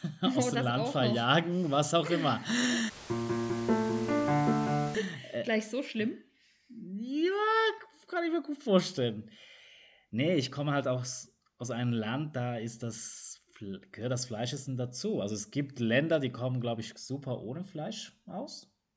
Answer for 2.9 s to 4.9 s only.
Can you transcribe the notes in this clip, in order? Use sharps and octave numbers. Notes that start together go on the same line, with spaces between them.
A#2
A#2
A#2
A3
A#2
D4
D3
A3
D3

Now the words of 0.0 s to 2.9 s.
aus oh, dem Land verjagen, noch. was auch immer.